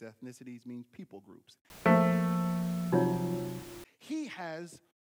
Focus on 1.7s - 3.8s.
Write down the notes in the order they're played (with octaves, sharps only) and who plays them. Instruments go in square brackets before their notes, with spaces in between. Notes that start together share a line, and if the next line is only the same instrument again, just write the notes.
[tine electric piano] F3 [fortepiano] A3 [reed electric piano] A#3 [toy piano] C5
[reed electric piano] C3 F#3 [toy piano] D#4 F4 C#5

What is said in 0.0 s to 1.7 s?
Ethnicities means people groups.